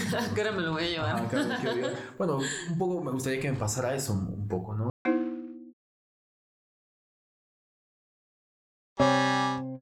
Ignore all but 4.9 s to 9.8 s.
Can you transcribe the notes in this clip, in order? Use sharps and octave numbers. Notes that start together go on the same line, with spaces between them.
B3 D#4 E4 C5
C3 G3 C4 C#5 G#5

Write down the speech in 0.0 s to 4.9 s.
¿A qué hora me lo voy a llevar? bueno, un poco me gustaría que me pasara eso, un poco, ¿no?